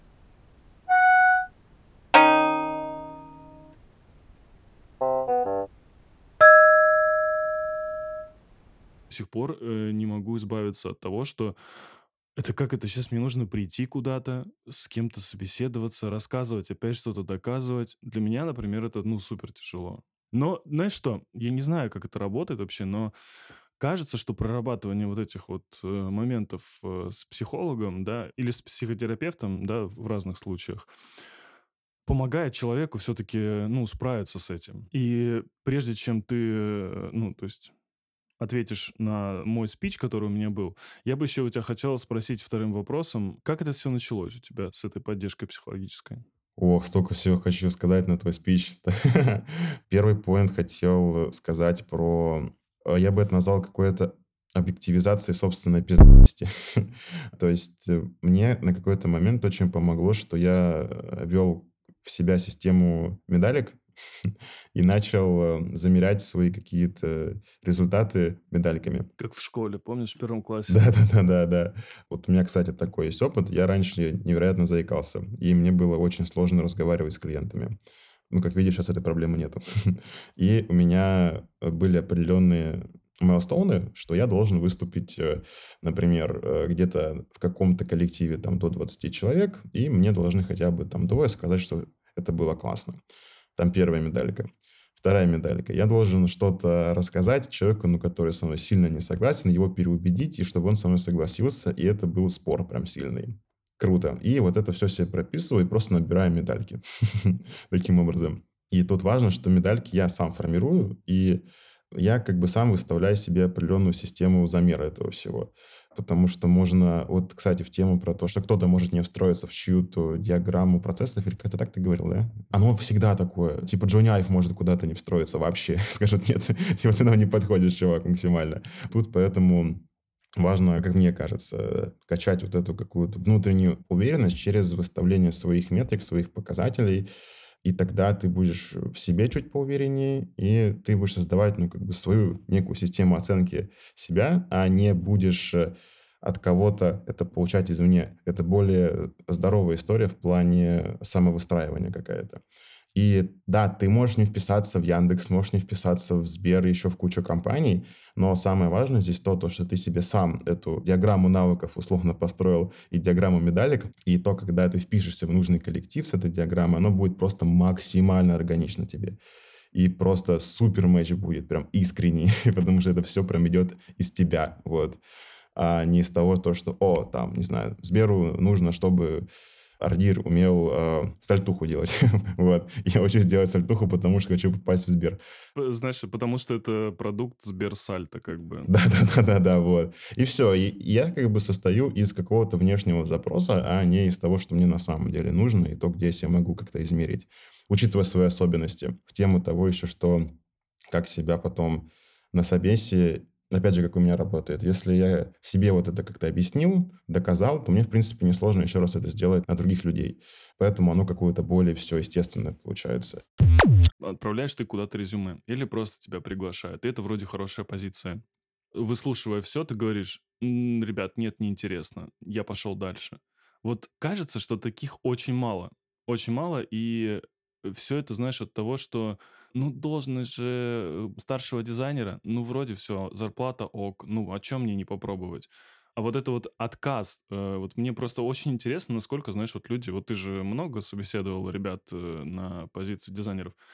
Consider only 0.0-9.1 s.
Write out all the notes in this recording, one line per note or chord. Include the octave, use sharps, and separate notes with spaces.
F#5
D#3 C#4 D#4
C3
B3
G2
D#5 E6 G#6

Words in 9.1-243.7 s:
сих пор э, не могу избавиться от того, что это как это сейчас мне нужно прийти куда-то, с кем-то собеседоваться, рассказывать, опять что-то доказывать. Для меня, например, это, ну, супер тяжело. Но, знаешь что, я не знаю, как это работает вообще, но кажется, что прорабатывание вот этих вот э, моментов э, с психологом, да, или с психотерапевтом, да, в разных случаях, помогает человеку все-таки, ну, справиться с этим. И прежде чем ты, э, ну, то есть ответишь на мой спич, который у меня был, я бы еще у тебя хотел спросить вторым вопросом, как это все началось у тебя с этой поддержкой психологической? Ох, столько всего хочу сказать на твой спич. Первый поинт хотел сказать про... э, Я бы это назвал какой-то объективизацией собственной пиздости. То есть э, мне на какой-то момент очень помогло, что я э, вел в себя систему медалек и начал замерять свои какие-то результаты медальками. Как в школе, помнишь, в первом классе? Да, да, да, да, да. Вот у меня, кстати, такой есть опыт. Я раньше невероятно заикался, и мне было очень сложно разговаривать с клиентами. Ну, как видишь, сейчас этой проблемы нету. И у меня были определенные майлстоуны, что я должен выступить, э, например, э, где-то в каком-то коллективе там до 20 человек, и мне должны хотя бы там двое сказать, что это было классно. Там первая медалька. Вторая медалька. Я должен что-то рассказать человеку, ну, который со мной сильно не согласен, его переубедить, и чтобы он со мной согласился, и это был спор прям сильный. Круто. И вот это все себе прописываю и просто набираю медальки. Таким образом. И тут важно, что медальки я сам формирую, и я как бы сам выставляю себе определенную систему замера этого всего. Потому что можно... Вот, кстати, в тему про то, что кто-то может не встроиться в чью-то диаграмму процессов, или как-то так ты говорил, да? Оно всегда такое. Типа Джонни Айв может куда-то не встроиться вообще. Скажет, нет, типа ты нам не подходишь, чувак, максимально. Тут поэтому важно, как мне кажется, качать вот эту какую-то внутреннюю уверенность через выставление своих метрик, своих показателей, и тогда ты будешь в себе чуть поувереннее, и ты будешь создавать, ну, как бы свою некую систему оценки себя, а не будешь э, от кого-то это получать извне. Это более здоровая история в плане самовыстраивания какая-то. И да, ты можешь не вписаться в Яндекс, можешь не вписаться в Сбер, еще в кучу компаний, но самое важное здесь то, то, что ты себе сам эту диаграмму навыков условно построил и диаграмму медалек, и то, когда ты впишешься в нужный коллектив с этой диаграммой, оно будет просто максимально органично тебе. И просто супер матч будет, прям искренний, потому что это все прям идет из тебя, вот. А не из того, то, что, о, там, не знаю, Сберу нужно, чтобы Ардир умел э, сальтуху делать. вот. Я учусь делать сальтуху, потому что хочу попасть в Сбер. Знаешь, потому что это продукт Сберсальта, как бы. Да-да-да-да-да, вот. И все. И я как бы состою из какого-то внешнего запроса, а не из того, что мне на самом деле нужно, и то, где я себя могу как-то измерить. Учитывая свои особенности. В тему того еще, что как себя потом на собесе опять же, как у меня работает. Если я себе вот это как-то объяснил, доказал, то мне, в принципе, несложно еще раз это сделать на других людей. Поэтому оно какое-то более все естественное получается. Отправляешь ты куда-то резюме или просто тебя приглашают. И это вроде хорошая позиция. Выслушивая все, ты говоришь, ребят, нет, неинтересно, я пошел дальше. Вот кажется, что таких очень мало. Очень мало, и все это, знаешь, от того, что, ну, должность же э, старшего дизайнера, ну, вроде все, зарплата ок, ну, о чем мне не попробовать? А вот это вот отказ, э, вот мне просто очень интересно, насколько, знаешь, вот люди, вот ты же много собеседовал ребят э, на позиции дизайнеров,